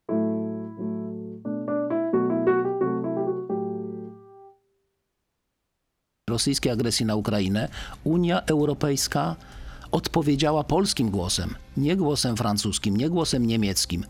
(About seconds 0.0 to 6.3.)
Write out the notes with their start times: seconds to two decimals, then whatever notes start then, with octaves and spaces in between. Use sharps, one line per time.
0.09 A2 F#3 A3 E4
0.77 A2 F#3 A3
1.45 B2 A3 D4
1.68 D4
1.90 E4
2.13 B2 F#3 A3 F#4
2.30 E4
2.47 F#4
2.65 G4
2.81 C3 F#3 A3 F#4
3.04 E4
3.16 G4
3.27 F#4
3.49 A2 F#3 A3 G4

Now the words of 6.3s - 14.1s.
rosyjskiej agresji na Ukrainę, Unia Europejska odpowiedziała polskim głosem, nie głosem francuskim, nie głosem niemieckim,